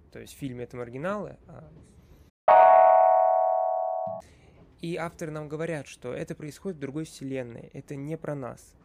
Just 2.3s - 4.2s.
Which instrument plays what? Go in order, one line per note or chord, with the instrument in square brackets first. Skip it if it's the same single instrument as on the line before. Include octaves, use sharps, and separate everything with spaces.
[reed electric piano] D#5 E5 F#5 G#5 A#5 C#6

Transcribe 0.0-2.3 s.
То есть в фильме это маргиналы, а...